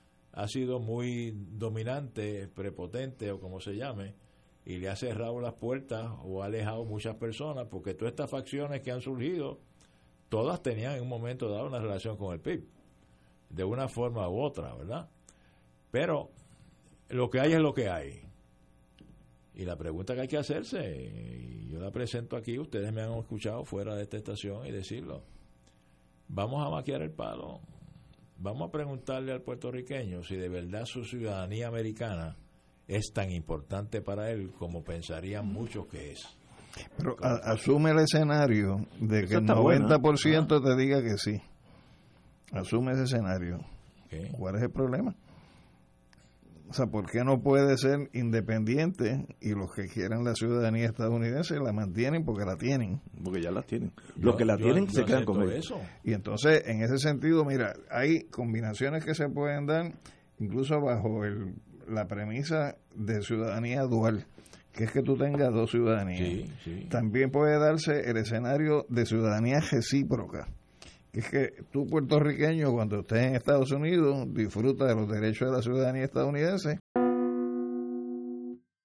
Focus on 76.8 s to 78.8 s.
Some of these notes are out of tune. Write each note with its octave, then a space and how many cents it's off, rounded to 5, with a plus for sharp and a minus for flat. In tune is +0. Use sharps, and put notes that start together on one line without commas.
B3 +0 F4 +30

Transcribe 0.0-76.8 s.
ha sido muy dominante, prepotente o como se llame, y le ha cerrado las puertas o ha alejado muchas personas, porque todas estas facciones que han surgido todas tenían en un momento dado una relación con el PIB, de una forma u otra, ¿verdad? Pero lo que hay es lo que hay. Y la pregunta que hay que hacerse, y yo la presento aquí, ustedes me han escuchado fuera de esta estación y decirlo, vamos a maquiar el palo, vamos a preguntarle al puertorriqueño si de verdad su ciudadanía americana es tan importante para él como pensarían muchos que es. Pero asume el escenario de que el 90% te diga que sí. Asume ese escenario. ¿Cuál es el problema? O sea, ¿por qué no puede ser independiente y los que quieran la ciudadanía estadounidense la mantienen porque la tienen? Porque ya la tienen. Los que la tienen se quedan con eso. Y entonces, en ese sentido, mira, hay combinaciones que se pueden dar incluso bajo el, la premisa de ciudadanía dual que es que tú tengas dos ciudadanías. También puede darse el escenario de ciudadanía recíproca, es que tú puertorriqueño cuando estés en Estados Unidos disfruta de los derechos de la ciudadanía estadounidense.